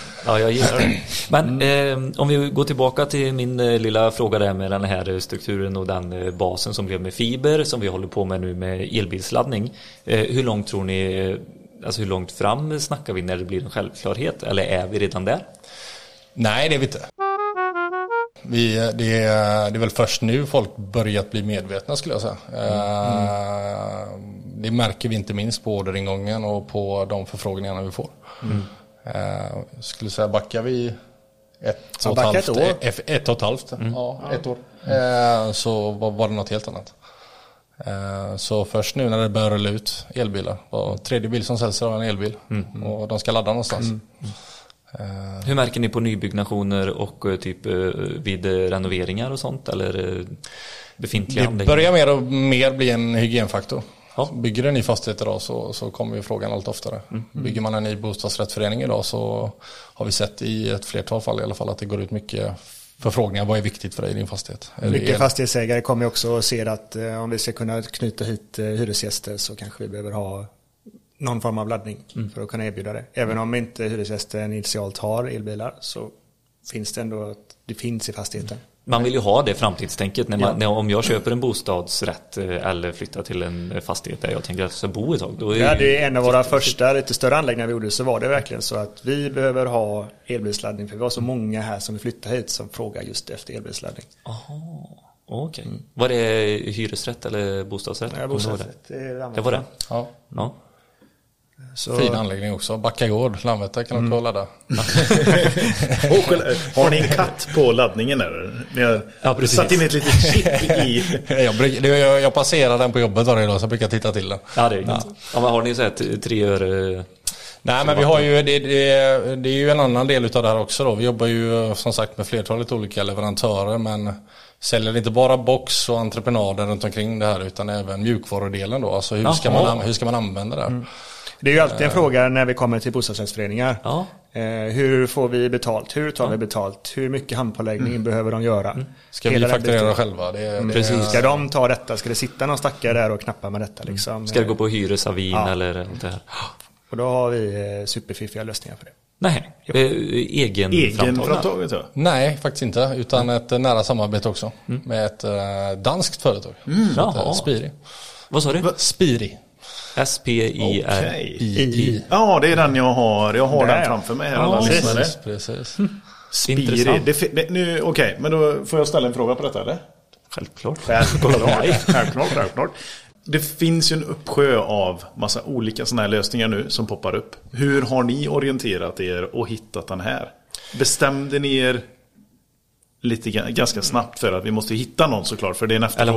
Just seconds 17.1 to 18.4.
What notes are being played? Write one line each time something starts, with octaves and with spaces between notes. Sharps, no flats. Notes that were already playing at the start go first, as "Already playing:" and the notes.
G4
G#4
F#4
F4
F#4
A#4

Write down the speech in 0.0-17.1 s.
Ja, jag gillar det. Men eh, om vi går tillbaka till min eh, lilla fråga där med den här strukturen och den eh, basen som blev med fiber som vi håller på med nu med elbilsladdning. Eh, hur långt tror ni, alltså hur långt fram snackar vi när det blir en självklarhet? Eller är vi redan där? Nej, det är vi inte.